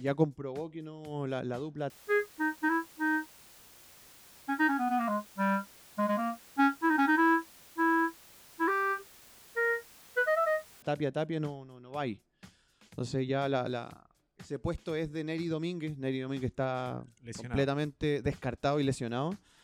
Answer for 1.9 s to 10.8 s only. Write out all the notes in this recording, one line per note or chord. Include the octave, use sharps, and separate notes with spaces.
G#4
D#4
D#4
E4
D#4
C#4
D#4
C#4
B3
B3
A#3
G#3
G3
G#3
G#3
A#3
C#4
E4
D#4
C#4
D#4
E4
E4
E4
G4
A#4
B4
D#5
E5
D#5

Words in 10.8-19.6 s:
Tapia-Tapia no, no, no va ahí. Entonces ya la, la- ese puesto es de Neri Domínguez. Neri Domínguez está Lesionado. completamente descartado y lesionado.